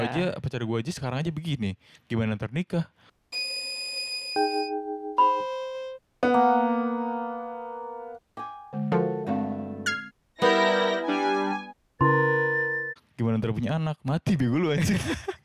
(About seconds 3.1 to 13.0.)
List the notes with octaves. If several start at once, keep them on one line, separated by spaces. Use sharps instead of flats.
D#7
D#4 G#4 G5
C5 B5
B3 F#5
A#3
G5 G#5 D6
D3 G#3
F3 F#4 A4 A#4 C#5 F#5
G2 G#3 A3 C4 F#4 F5
F6 G#6 C7
G3 B3 E4 A#4 G6 A#6
G3 D4 G#5
C#3 E4 A#4 B4 C6 A6